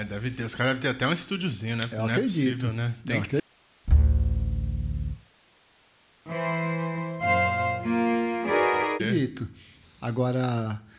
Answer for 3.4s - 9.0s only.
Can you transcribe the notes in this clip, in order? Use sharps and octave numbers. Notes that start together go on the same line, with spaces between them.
A1 D2
E3 C5
F#2 A#2 C5 F5
A#3 F4
D#4 F#4 G#4 A#4 B4 D5